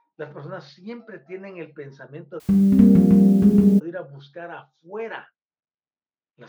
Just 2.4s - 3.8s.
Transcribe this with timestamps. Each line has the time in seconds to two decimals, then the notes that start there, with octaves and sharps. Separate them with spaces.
2.49 G3
2.72 C4
2.79 G3 A#3
2.95 F3
3.11 G3
3.42 G#3
3.58 G3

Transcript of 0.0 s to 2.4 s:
las personas siempre tienen el pensamiento